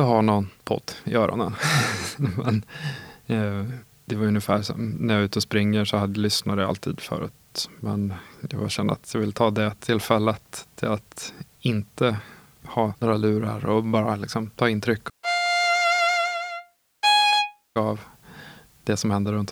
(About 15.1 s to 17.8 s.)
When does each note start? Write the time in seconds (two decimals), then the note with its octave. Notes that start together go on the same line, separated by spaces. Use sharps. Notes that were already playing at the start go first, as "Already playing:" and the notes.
15.25 F5
17.03 G#5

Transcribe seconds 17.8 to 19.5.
av det som händer runt